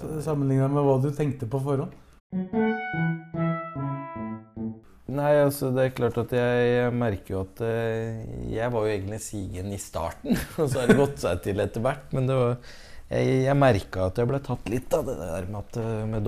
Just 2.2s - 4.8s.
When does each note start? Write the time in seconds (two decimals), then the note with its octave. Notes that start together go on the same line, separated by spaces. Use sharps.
2.32 F#3
2.53 A3 F#5
2.93 E3
3.34 E3 E5
3.75 C#3 E4
4.16 A2
4.57 A2